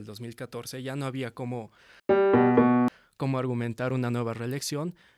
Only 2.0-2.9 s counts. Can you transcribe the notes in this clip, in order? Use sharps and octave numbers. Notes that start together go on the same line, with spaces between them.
G3
B2
B2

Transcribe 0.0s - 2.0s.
el 2014, ya no había cómo,